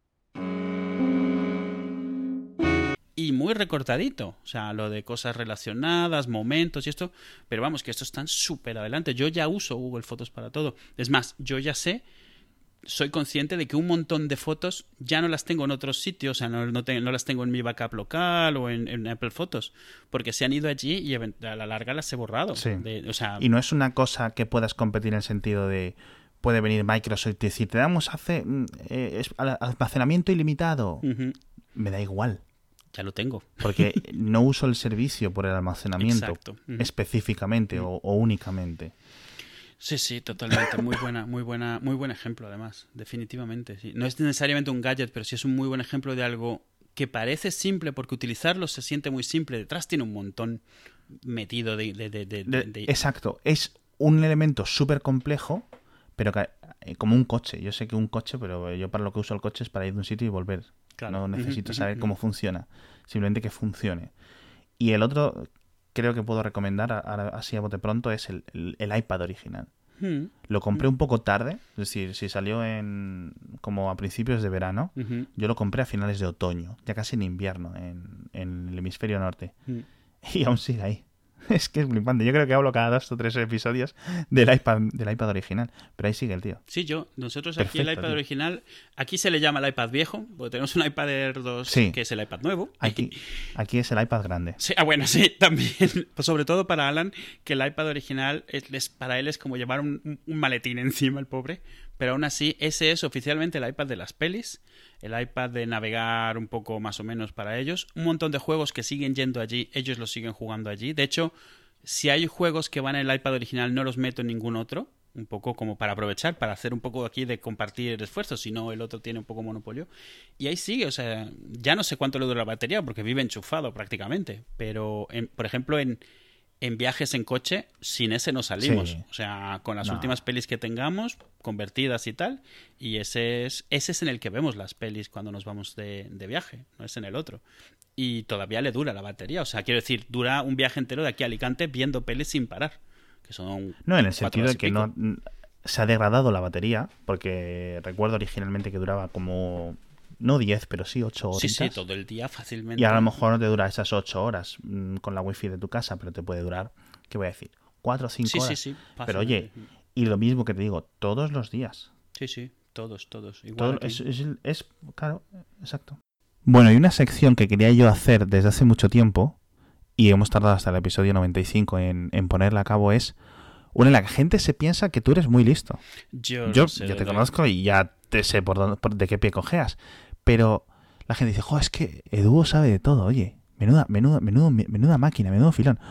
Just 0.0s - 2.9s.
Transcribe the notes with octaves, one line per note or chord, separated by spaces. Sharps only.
F#2 G#3
C4
E2 C#3 D#4 E4 F#4